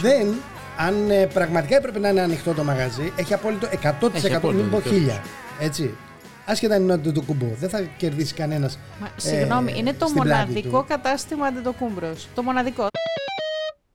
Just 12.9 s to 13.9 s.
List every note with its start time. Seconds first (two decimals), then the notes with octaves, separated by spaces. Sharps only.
12.96 E5
13.06 E5
13.17 C#5
13.28 G5
13.39 D#5